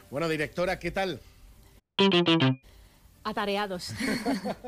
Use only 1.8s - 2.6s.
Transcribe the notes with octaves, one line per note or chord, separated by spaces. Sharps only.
G3
F3
E3
C3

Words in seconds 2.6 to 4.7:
Atareados.